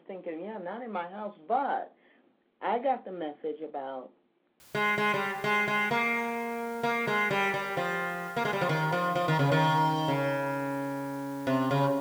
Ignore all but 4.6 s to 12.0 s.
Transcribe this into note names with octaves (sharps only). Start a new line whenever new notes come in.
G#3
G#3
G3
G#3
G#3
A#3
A#3
G#3
G3
G3
F3
A#3
G#3
G3
F3
D#3
F3
F3
D#3
C#3
D#3
C#3
C3
C#3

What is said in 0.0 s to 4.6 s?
thinking, yeah, not in my house, but I got the message about